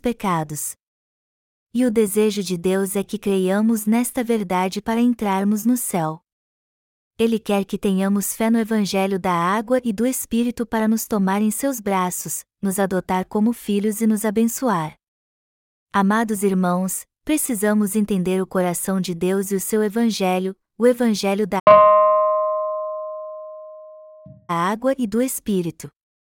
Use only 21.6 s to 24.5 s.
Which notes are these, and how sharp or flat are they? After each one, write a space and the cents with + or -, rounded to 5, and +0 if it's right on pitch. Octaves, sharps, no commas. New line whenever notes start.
D#5 +0 C6 +0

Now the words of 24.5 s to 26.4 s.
água e do Espírito.